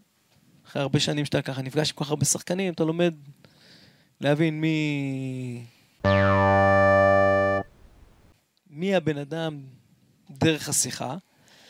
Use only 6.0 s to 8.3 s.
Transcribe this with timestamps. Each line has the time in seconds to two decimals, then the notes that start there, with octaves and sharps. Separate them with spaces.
6.05 G2 D5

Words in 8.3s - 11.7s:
מי הבן אדם דרך השיחה,